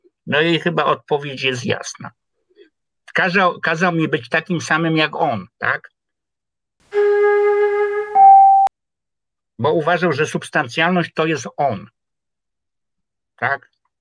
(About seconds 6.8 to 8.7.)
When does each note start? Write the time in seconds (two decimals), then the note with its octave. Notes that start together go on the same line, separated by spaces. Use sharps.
6.93 G#4
8.15 G5